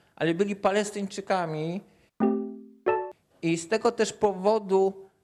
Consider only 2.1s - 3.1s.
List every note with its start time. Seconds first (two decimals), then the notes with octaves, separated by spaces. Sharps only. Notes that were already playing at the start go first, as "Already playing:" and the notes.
2.20 A3 C4 G4
2.86 F#4 A4 D5 A5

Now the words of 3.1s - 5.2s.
i z tego też powodu